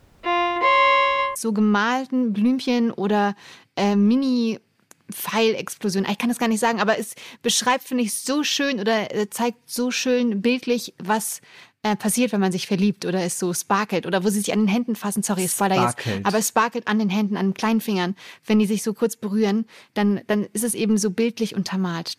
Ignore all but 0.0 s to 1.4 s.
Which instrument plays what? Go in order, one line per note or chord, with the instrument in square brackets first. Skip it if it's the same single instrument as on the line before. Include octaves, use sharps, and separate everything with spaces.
[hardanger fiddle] F4
C#5 C6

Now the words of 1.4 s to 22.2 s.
so gemalten Blümchen oder äh, Mini Pfeilexplosion. Ich kann das gar nicht sagen, aber es beschreibt, finde ich, so schön oder äh, zeigt so schön bildlich, was äh, passiert, wenn man sich verliebt oder es so sparkelt oder wo sie sich an den Händen fassen. Sorry, es Spoiler jetzt. Aber es sparkelt an den Händen, an den kleinen Fingern. Wenn die sich so kurz berühren, dann, dann ist es eben so bildlich untermalt.